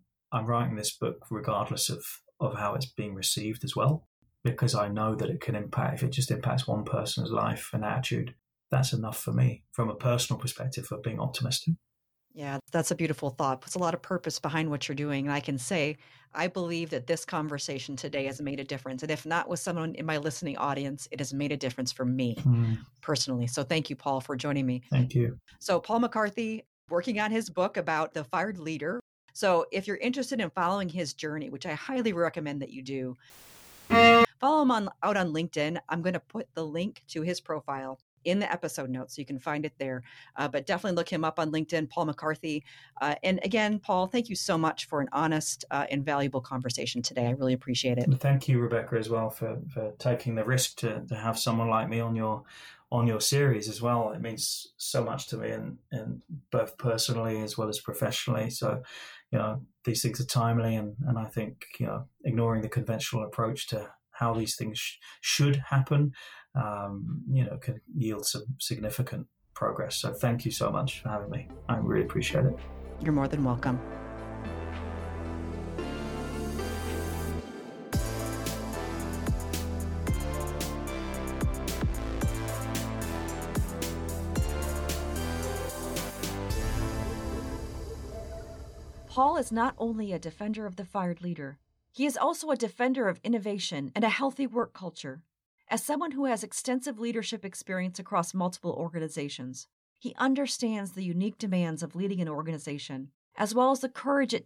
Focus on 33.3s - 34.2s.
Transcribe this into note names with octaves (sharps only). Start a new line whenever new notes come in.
A#3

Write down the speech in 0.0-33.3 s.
I'm writing this book regardless of, of how it's being received as well, because I know that it can impact, if it just impacts one person's life and attitude, that's enough for me from a personal perspective of being optimistic. Yeah, that's a beautiful thought. Puts a lot of purpose behind what you're doing. And I can say, I believe that this conversation today has made a difference. And if not with someone in my listening audience, it has made a difference for me mm. personally. So thank you, Paul, for joining me. Thank you. So, Paul McCarthy, working on his book about the fired leader. So, if you're interested in following his journey, which I highly recommend that you do,